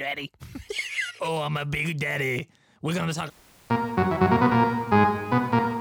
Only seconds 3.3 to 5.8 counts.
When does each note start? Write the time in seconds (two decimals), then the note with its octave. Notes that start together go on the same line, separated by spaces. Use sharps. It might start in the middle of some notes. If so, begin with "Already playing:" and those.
3.70 A#2 A#3
3.97 F#2 F#3
4.11 E3
4.21 F#2 F#3
4.31 A#2 A#3
4.41 B2 B3
4.51 A#2 A#3
4.91 G#2 G#3
5.32 B2 B3
5.52 A#2 A#3